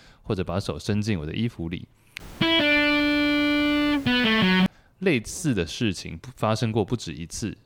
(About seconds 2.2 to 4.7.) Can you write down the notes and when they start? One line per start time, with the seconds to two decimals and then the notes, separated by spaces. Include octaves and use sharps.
2.42 E4
2.60 D4
4.07 B3
4.24 A3
4.42 F#3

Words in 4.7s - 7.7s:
类似的事情发生过不止一次。